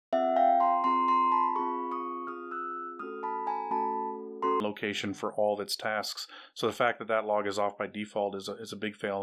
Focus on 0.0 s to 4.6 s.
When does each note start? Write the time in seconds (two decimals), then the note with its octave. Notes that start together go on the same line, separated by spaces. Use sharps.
0.13 C4 F4 G#4 E5 F#5
0.36 F5 G5
0.60 A#5 C6
0.84 C4 F4 G#4 A#5 C6
1.08 A#5 C6
1.32 A5 B5
1.56 C4 F4 G#4 B5 C#6
1.92 C#6 D#6
2.27 C4 F4 G#4 D#6 F6
2.51 E6 F#6
2.99 A3 C#4 F#4 A4 D#6 F6
3.23 A5 B5
3.47 G#5 A#5
3.71 A3 C#4 F#4 A4 A5 B5
4.42 A3 C#4 F#4 A4 A#5 C6